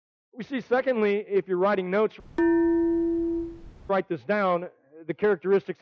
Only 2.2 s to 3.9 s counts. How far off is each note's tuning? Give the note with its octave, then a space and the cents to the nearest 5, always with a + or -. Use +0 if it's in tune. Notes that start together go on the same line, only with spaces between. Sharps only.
E4 +30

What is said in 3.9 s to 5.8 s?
write this down the characteristics